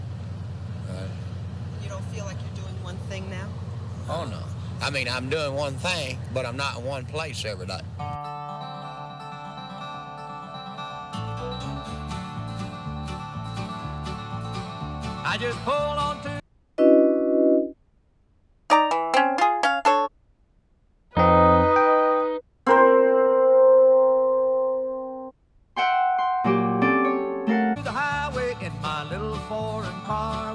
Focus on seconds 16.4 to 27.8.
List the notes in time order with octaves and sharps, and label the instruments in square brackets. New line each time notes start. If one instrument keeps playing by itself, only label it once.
[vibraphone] C#4 D4 E4 F#4 B4 D#5
[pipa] D#4 D5 A#5
E3
C4 C#4
F4 G#4
C#4 F5
D4 A4 C#5
[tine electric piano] F2 C4 [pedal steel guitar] D#4 [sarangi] B4 [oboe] D#5
[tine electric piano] G5
[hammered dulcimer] C4 A#4 C5
[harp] E5 F#5 G5 C6
C6
A#2 F#3 G4
C4 C#4 A4 D5
C#5
A3 A4 A#4 F5 F#5